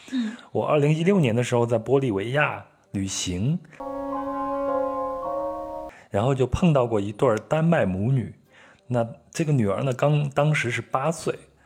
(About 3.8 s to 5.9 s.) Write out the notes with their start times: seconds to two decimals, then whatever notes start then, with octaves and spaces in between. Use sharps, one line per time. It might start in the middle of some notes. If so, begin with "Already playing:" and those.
Already playing: C#4 C5 F5 A#5 C#6
4.12 C#5 G#5 C6
4.68 C5 F5 C6
5.22 D#4 C#5 F5 A#5 C#6